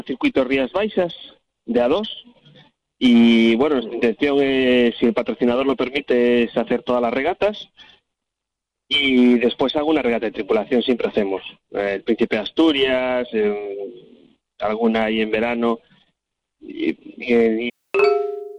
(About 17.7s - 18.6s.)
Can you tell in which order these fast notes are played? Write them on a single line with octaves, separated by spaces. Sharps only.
G4 G#4 F5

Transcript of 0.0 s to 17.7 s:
Circuito Rías Baixas de A2 y bueno, nuestra intención es, si el patrocinador lo permite, es hacer todas las regatas y después alguna regata de tripulación siempre hacemos. Eh, el Príncipe de Asturias, eh, alguna ahí en verano y, y-